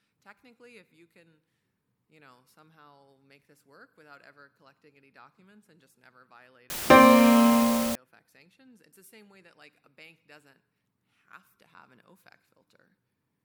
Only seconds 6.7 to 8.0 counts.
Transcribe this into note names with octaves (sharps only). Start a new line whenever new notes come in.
A#3 C4 D5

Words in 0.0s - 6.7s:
Technically, if you can, you know, somehow make this work without ever collecting any documents and just never violate